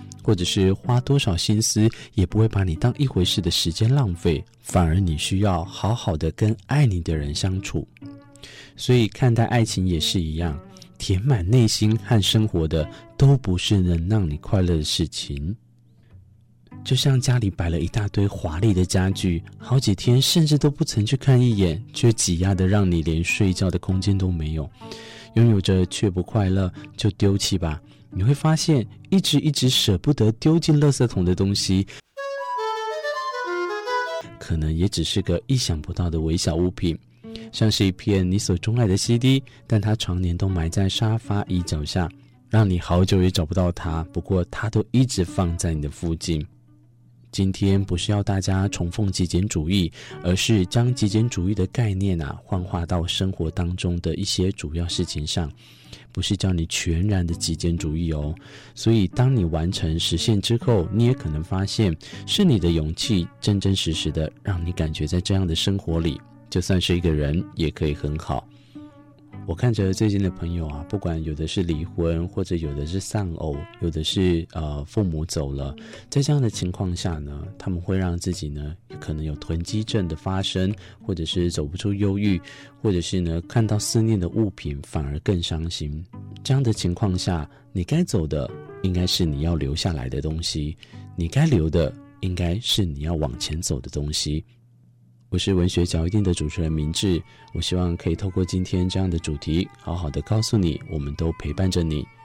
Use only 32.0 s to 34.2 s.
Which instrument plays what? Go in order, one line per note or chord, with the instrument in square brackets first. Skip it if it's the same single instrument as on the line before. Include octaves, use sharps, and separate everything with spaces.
[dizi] C#5
B5
A4
A4
D#5
D5
C6
B4
F4
G#4
B4
E5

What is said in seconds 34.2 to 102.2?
可能也只是个意想不到的微小物品，像是一片你所钟爱的 CD，但它常年都埋在沙发椅脚下，让你好久也找不到它。不过，它都一直放在你的附近。今天不是要大家崇奉极简主义，而是将极简主义的概念啊，幻化到生活当中的一些主要事情上。不是叫你全然的极简主义哦，所以当你完成实现之后，你也可能发现是你的勇气真真实实的让你感觉在这样的生活里，就算是一个人也可以很好。我看着最近的朋友啊，不管有的是离婚，或者有的是丧偶，有的是呃父母走了，在这样的情况下呢，他们会让自己呢可能有囤积症的发生，或者是走不出忧郁，或者是呢看到思念的物品反而更伤心。这样的情况下，你该走的应该是你要留下来的东西，你该留的应该是你要往前走的东西。我是文学角一定的主持人明志，我希望可以透过今天这样的主题，好好的告诉你，我们都陪伴着你。